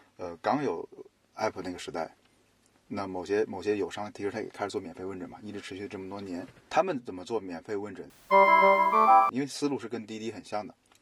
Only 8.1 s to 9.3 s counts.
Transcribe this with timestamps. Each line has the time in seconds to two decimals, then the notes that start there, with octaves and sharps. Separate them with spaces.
8.31 G3 C6
8.47 E4
8.61 G3
8.77 E4
8.92 A3 D6
9.07 C4 E4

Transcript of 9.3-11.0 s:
因为思路是跟滴滴很像的，